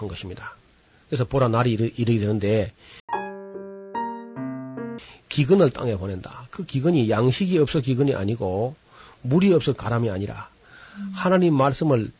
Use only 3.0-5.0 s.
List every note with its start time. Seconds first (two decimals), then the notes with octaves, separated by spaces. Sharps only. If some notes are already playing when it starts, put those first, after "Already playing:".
3.09 A#5
3.13 G3 G#5
3.54 G3
3.94 A#3 A#5
4.36 C3
4.77 A#3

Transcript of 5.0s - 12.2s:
기근을 땅에 보낸다. 그 기근이 양식이 없어 기근이 아니고 물이 없어 가람이 아니라 하나님 말씀을